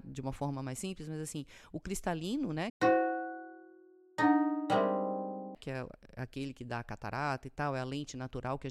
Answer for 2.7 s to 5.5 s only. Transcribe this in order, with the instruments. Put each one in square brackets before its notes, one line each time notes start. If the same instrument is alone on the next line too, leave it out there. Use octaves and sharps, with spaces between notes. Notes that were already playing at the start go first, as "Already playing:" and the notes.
[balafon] E4 C5 [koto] F#4
[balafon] D4 F#5 [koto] D#4
[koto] G3 G#3 C4 [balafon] A#4 E5